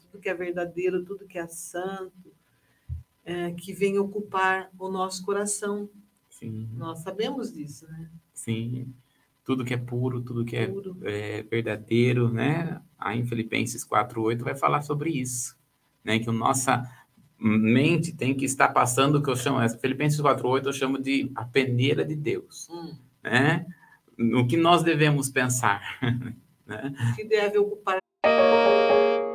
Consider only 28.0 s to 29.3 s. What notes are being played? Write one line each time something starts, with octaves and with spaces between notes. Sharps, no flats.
A#3 D#5
C#5
A#4
G#4 C#5
G#4 C#5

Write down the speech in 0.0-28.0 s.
tudo que é verdadeiro, tudo que é santo, é, que vem ocupar o nosso coração. Sim. Nós sabemos disso, né? Sim. Tudo que é puro, tudo que é, é, verdadeiro, né? Aí em Filipenses 4:8 vai falar sobre isso, né? Que o nossa mente tem que estar passando o que eu chamo, Filipenses 4.8 eu chamo de a peneira de Deus, hum. né? No que nós devemos pensar, né? Que deve ocupar